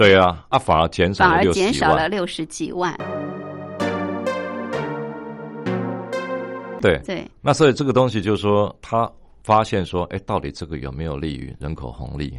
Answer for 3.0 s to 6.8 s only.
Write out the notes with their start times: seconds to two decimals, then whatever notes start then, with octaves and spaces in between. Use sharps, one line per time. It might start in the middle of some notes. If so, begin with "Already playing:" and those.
Already playing: G2 D3 F#3 D#5
3.80 G2 F#3 A#3 D4 D5
4.26 C5
4.73 D#2 D3 A3 A#4
5.66 A#2 F#3 C4
6.13 C5